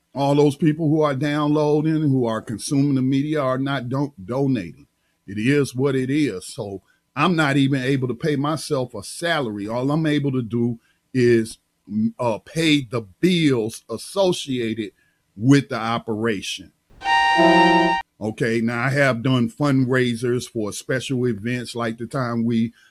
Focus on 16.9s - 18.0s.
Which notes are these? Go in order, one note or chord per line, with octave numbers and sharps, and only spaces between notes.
G5 A#5
F3 F#3 E4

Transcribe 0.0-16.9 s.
all those people who are downloading, who are consuming the media, are not don't donating. It is what it is. So I'm not even able to pay myself a salary. All I'm able to do is uh, pay the bills associated with the operation.